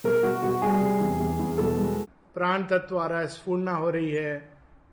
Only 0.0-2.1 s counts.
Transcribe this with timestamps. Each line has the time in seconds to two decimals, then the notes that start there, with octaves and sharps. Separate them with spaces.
0.04 B2 A#4
0.23 B2 F#4
0.42 B2 F#4
0.62 G3 G#4
0.81 C3
1.01 E2
1.20 E2
1.39 E2
1.58 B2 A4
1.77 G#3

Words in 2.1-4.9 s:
प्राण तत्व आ रहा है, स्फूर्णा हो रही है,